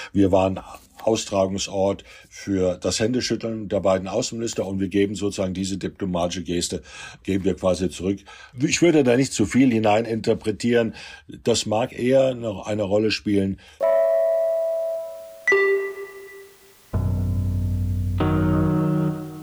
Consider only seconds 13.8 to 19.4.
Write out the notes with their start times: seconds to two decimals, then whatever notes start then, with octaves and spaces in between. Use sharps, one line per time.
13.81 C#5 D5 E5 B5
15.48 G4 B6
16.93 G#1 F#2 B2
18.20 D#3 F#3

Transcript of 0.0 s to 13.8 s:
Wir waren Austragungsort für das Händeschütteln der beiden Außenminister und wir geben sozusagen diese diplomatische Geste, geben wir quasi zurück. Ich würde da nicht zu viel hineininterpretieren. Das mag eher noch eine Rolle spielen